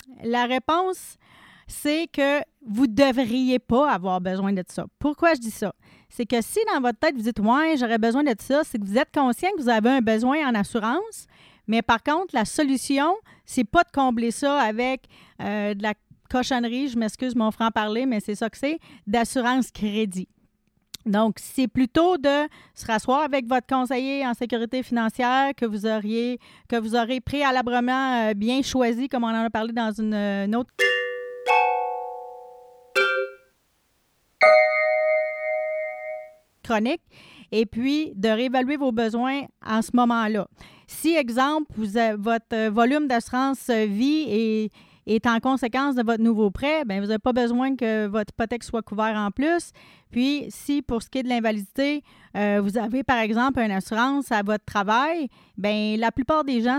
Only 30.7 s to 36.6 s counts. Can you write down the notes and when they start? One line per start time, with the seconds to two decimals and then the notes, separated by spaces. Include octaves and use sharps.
30.79 G4 B4 A6 A#6 C7 F7
31.46 B4 C5 F#5 G#5 A5 C#6
32.96 G4 C5 F6 G6 D7 G7
34.41 D#5 F#5 A#6 C7 C#7